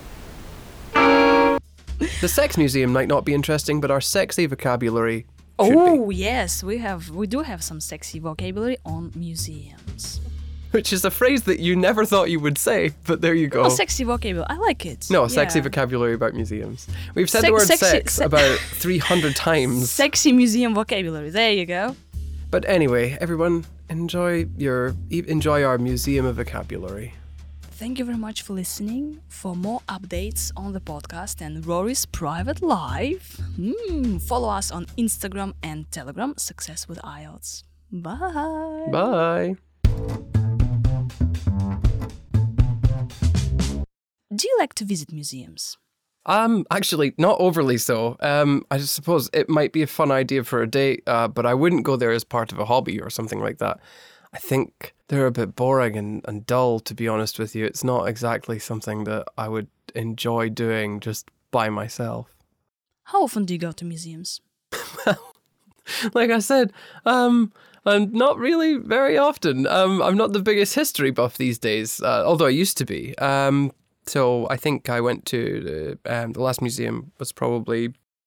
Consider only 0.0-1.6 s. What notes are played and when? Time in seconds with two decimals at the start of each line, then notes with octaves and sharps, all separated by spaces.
0.96 C#4 D4 E4 G4 A#4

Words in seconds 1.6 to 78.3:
the Sex Museum might not be interesting, but our sexy vocabulary should be. oh yes, we have we do have some sexy vocabulary on museums. Which is a phrase that you never thought you would say, but there you go. Oh, sexy vocabulary. I like it. no, sexy Yeah. vocabulary about museums. We've said the word sexy- sex se- about 300 times. Sexy museum vocabulary. There you go. But anyway, everyone, enjoy your enjoy our museum of vocabulary. Thank you very much for listening. For more updates on the podcast and Rory's private life, hmm, follow us on Instagram and Telegram. Success with IELTS. Bye. Bye. Do you like to visit museums? Um, actually, not overly so. Um, I just suppose it might be a fun idea for a date, uh, but I wouldn't go there as part of a hobby or something like that. I think they're a bit boring and, and dull, to be honest with you. It's not exactly something that I would enjoy doing just by myself. How often do you go to museums? well, like I said, um, I'm not really very often. Um, I'm not the biggest history buff these days, uh, although I used to be. Um, so I think I went to the, um, the last museum was probably